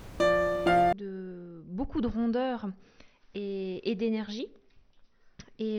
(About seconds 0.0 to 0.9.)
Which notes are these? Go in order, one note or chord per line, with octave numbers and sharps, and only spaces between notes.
F3 D5
F3 F5